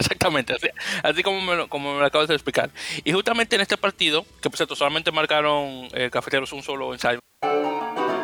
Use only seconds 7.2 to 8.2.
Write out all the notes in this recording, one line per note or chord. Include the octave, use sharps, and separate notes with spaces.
F#3 D4 A4 C5 F#5 G5
D#4 G5 A#5
A#3
C4 D#4 F#4 G4 B4 F#5
F#3 A3 A#3 E4 F4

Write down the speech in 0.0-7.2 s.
exactamente. Así, como, me, como me lo acabas de explicar. Y justamente en este partido, que por cierto, solamente marcaron eh, Cafeteros un solo ensayo,